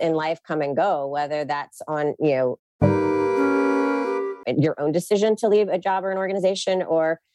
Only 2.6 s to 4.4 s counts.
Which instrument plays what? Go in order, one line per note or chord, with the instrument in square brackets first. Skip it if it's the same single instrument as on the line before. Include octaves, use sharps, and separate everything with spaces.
[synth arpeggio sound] G#2 D3 G3 [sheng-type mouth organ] A#3 B4 D6 [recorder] D#4 [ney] G4
[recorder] C#4
G4